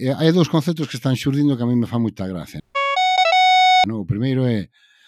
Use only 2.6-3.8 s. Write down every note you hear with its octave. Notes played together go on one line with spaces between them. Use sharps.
C#5
F#5
F#5
E5
F#5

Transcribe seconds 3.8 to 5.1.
No? O primeiro é